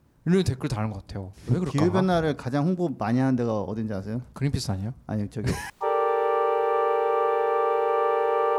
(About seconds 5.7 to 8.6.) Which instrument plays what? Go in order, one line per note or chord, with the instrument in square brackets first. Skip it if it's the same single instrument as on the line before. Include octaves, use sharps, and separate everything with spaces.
[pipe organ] G4 A4 A#4 D5